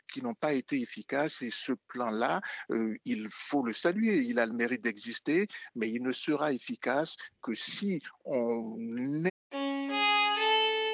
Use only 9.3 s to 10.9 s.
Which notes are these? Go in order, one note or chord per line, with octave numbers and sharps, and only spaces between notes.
C#4
G#4
A4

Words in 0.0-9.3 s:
qui n'ont pas été efficaces. Et ce plan-là, euh, il faut le saluer, il a le mérite d'exister, mais il ne sera efficace que si on